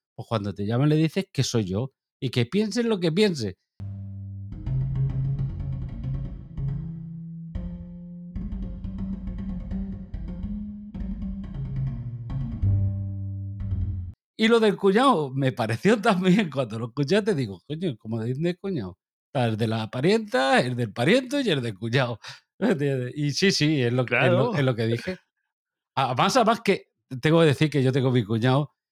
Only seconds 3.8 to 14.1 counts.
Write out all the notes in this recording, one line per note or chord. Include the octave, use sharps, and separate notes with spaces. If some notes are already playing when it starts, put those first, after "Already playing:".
Already playing: G2
G#2
C3
E3
C#3
C3
C#3
E3
F2
C#3
C3
C#3
C3
A#2
C3
C#3
E3
C#3
E3
F3
G3
G#3
G3
F3
G3
G3
F3
F3
G3
F3
F3
G3
F3
E3
F3
G#3
F3
G3
G#3
G3
E3
C#3
C#3
C3
A#2
C3
A#2
G#2
G2
G2
F2
G#2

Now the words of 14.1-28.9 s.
Y lo del cuñado me pareció también, cuando lo escuché te digo, coño, como de cuñado. Está el de la parienta, el del pariente y el del cuñado. Y sí, sí, es lo, es lo que dije. Además, además que tengo que decir que yo tengo mi cuñado,